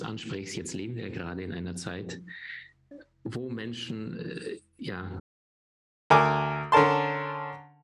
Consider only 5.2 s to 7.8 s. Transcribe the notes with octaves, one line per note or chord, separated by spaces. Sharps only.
D2 A#4 G#5 D6
D3 C#4 A#4 A5 C6